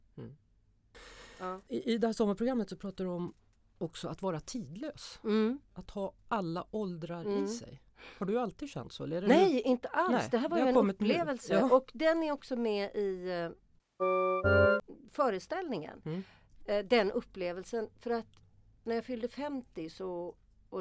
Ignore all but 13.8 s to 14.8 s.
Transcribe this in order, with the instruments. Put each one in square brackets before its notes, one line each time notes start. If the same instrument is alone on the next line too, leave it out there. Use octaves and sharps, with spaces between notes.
[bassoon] F#3 [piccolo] D6
[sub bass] F#2 [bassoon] G3 [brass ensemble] G#3 C5 D5 [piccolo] F6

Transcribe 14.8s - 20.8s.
föreställningen. Mm. Eh, den upplevelsen. För att när jag fyllde 50 så, och